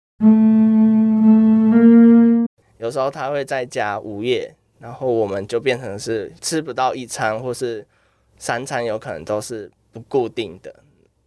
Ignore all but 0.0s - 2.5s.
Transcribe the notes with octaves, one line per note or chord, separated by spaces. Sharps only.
A3
A3
A#3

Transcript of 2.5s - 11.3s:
有时候他会在家午夜，然后我们就变成是吃不到一餐，或是三餐有可能都是不固定的。